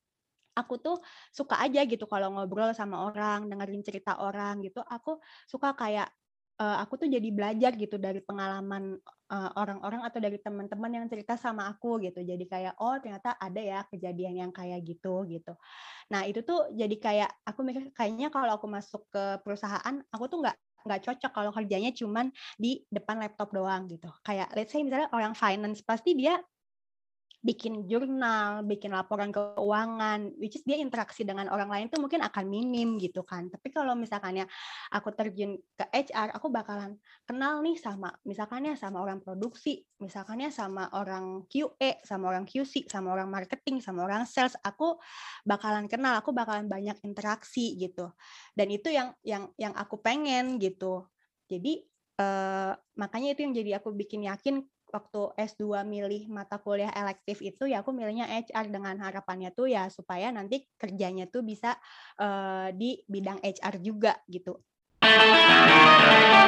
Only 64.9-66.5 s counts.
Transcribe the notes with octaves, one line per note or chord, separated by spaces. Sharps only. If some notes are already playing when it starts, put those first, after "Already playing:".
A3
A4
E4
E2
D#3
D#5
D2
A3
G4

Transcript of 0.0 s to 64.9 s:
aku tuh suka aja gitu kalau ngobrol sama orang, dengerin cerita orang gitu. Aku suka kayak uh, aku tuh jadi belajar gitu dari pengalaman orang-orang uh, atau dari teman-teman yang cerita sama aku gitu. Jadi kayak oh ternyata ada ya kejadian yang kayak gitu gitu. Nah itu tuh jadi kayak aku mikir kayaknya kalau aku masuk ke perusahaan aku tuh nggak nggak cocok kalau kerjanya cuman di depan laptop doang gitu. Kayak let's say misalnya orang finance pasti dia bikin jurnal, bikin laporan keuangan, which is dia interaksi dengan orang lain tuh mungkin akan minim gitu kan. Tapi kalau misalkannya aku terjun ke HR, aku bakalan kenal nih sama misalkannya sama orang produksi, misalkannya sama orang QA, sama orang QC, sama orang marketing, sama orang sales, aku bakalan kenal, aku bakalan banyak interaksi gitu. Dan itu yang yang yang aku pengen gitu. Jadi eh, makanya itu yang jadi aku bikin yakin waktu S2 milih mata kuliah elektif itu ya aku milihnya HR dengan harapannya tuh ya supaya nanti kerjanya tuh bisa uh, di bidang HR juga gitu.